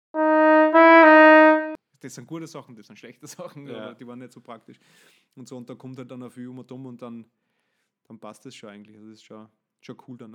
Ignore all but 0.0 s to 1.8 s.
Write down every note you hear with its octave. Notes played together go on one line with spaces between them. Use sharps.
D#4
E4
D#4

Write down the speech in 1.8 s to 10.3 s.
Das sind gute Sachen, das sind schlechte Sachen, Ja. aber die waren nicht so praktisch. Und so, und da kommt halt dann auch viel um und um und dann, dann passt das schon eigentlich. Also das ist schon, schon cool dann.